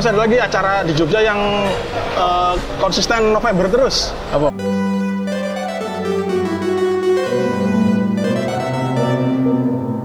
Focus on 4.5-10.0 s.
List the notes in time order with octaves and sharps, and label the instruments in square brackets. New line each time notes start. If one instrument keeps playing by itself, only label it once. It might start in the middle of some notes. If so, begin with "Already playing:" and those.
Already playing: [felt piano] G2 G3
[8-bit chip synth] B4
D5
C5
D5
F#5
E5
[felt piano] F#2 F#3 [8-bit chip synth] A4
[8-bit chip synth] G4
[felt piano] G2 G3 [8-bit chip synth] F#4
[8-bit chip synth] E4
F#4
F#4
F#4
C5
[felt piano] B2 B3 [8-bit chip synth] B4
[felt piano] G2 G3
G2 G3
A2 A3
A2 A3
[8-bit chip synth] D5
[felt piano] B2 B3 [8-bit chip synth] C5
[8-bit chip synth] E5
[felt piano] C3 C4 [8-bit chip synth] F#5
[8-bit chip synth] E5
[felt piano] C3 C4 [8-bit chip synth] E5
[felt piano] B2 B3 [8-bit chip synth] D5
[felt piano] C3 C4
B2 B3
B3
A2 A3
A3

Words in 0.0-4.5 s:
ada lagi acara di Jogja yang eh, konsisten November terus. Apa